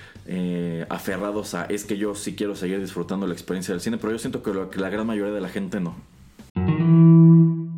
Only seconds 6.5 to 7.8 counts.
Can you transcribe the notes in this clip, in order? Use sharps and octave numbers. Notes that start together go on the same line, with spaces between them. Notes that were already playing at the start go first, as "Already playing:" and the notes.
F#2
D#3
E3